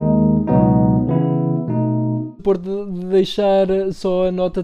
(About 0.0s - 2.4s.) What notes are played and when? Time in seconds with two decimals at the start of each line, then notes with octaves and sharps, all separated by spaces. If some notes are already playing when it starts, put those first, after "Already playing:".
Already playing: D#2 D#3 G#3 D#4
0.47 C#2 B2 F#3 B3 D#4
1.07 C#3 E3 B3 E4
1.67 B2 A3 D#4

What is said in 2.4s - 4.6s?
Porto, de deixar uh, só a nota